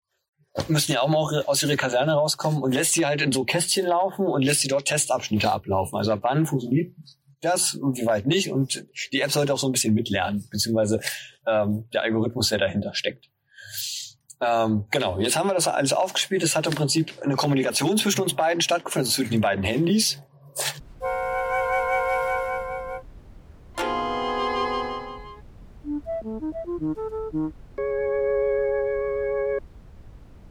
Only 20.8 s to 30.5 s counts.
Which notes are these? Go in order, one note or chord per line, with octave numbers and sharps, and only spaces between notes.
A#4 C5 F#5
B2 D#3 F3 B3 C4 F4 G#4 C6
D4
E5
A3
D#4
E5
F4
D#3
A4
A4
D#3
G#4 C#5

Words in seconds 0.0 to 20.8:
müssen ja auch mal aus ihrer Kaserne rauskommen und lässt sie halt in so Kästchen laufen und lässt sie dort Testabschnitte ablaufen. Also ab wann funktioniert das und wie weit nicht. Und die App sollte auch so ein bisschen mitlernen, beziehungsweise ähm, der Algorithmus, der dahinter steckt. Ähm, genau, jetzt haben wir das alles aufgespielt. Es hat im Prinzip eine Kommunikation zwischen uns beiden stattgefunden, also zwischen den beiden Handys.